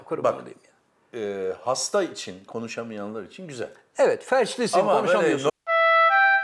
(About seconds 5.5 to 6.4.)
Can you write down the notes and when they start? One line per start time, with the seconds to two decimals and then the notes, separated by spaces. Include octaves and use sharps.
5.68 E5
6.10 G5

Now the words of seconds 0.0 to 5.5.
Kurban bak. olayım ya. Ee, hasta için, konuşamayanlar için güzel. Evet, felçlisin, Ama konuşamıyorsun.